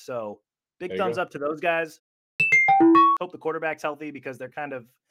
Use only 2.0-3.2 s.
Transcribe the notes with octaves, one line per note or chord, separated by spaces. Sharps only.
E7
C7
G5
E4
C#6